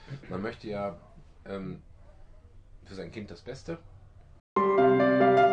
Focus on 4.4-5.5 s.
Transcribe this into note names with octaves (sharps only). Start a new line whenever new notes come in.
G3 C6
C3 F5
C3 D5
G3 F5
F5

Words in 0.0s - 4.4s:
Man möchte ja ähm, für sein Kind das Beste.